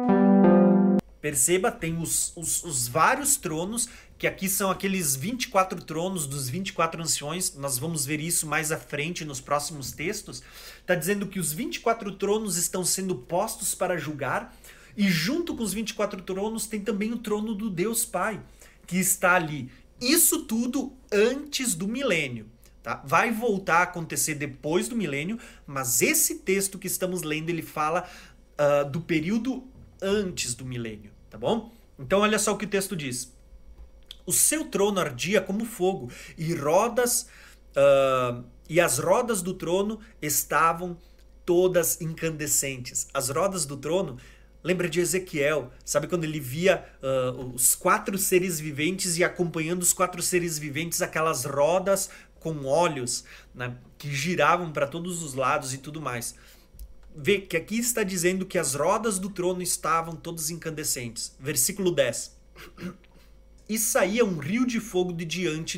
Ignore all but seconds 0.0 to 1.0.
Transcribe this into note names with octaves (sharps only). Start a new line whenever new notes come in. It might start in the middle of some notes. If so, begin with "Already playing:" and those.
Already playing: B3
G3
F3